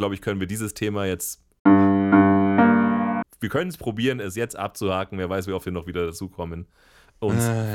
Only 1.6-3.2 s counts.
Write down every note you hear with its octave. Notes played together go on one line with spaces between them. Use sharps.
G2
G2
A#3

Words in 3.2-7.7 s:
wir können es probieren, es jetzt abzuhaken. Wer weiß, wie oft wir noch wieder dazu kommen. uns Ah,